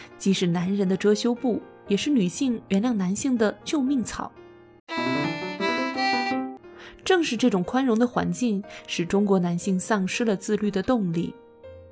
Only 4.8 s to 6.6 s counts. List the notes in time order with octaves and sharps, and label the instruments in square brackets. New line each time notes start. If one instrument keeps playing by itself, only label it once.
[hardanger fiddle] E4
[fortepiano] B2
C3
D3
[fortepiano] E3 [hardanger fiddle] D4
[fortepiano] F#3
[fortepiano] G3 [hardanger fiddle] E4
[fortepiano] B3
C4
[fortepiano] C4 [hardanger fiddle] G4
[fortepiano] B3
C4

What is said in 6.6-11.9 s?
正是这种宽容的环境，使中国男性丧失了自律的动力。